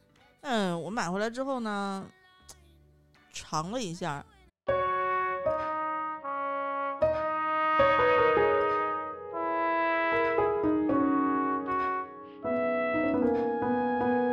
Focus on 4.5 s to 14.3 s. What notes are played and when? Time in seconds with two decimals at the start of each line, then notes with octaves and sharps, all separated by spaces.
4.68 F#4 C#5
5.46 D#4 D#5
6.24 C#4
7.02 D#4 D#5
7.79 C#5
7.99 B4
8.18 A#4
8.37 G#4
9.34 E4
10.12 A#4
10.38 G#4
10.63 D#4
10.89 C#4 F#4
11.67 F#4
12.44 B3 E5
12.94 D#4
13.04 C#4
13.14 B3
13.22 A#3 G#5
13.62 B3
14.01 B3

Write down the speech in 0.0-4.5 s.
嗯，我买回来之后呢，尝了一下，